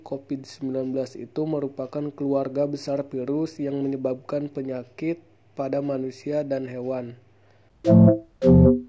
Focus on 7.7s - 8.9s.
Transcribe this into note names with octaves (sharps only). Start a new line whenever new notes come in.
A2 F3 A3
E2 C3 F3